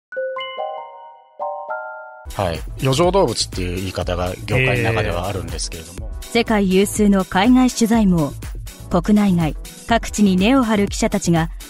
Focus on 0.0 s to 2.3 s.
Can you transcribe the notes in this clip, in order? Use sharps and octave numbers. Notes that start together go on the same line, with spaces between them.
C5 F#6
C6 C7 F#7
B4 C#5 D#5 F#5 G5 C6
A#5
D5 D#5 F#5 G5 A#5 C6
D#5 F#5 A5 E6 F6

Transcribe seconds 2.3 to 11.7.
はい。余剰動物っていう言い方が業界の中ではあるんですけれども。えー、世界有数の海外取材網、国内外、各地に根を張る記者たちが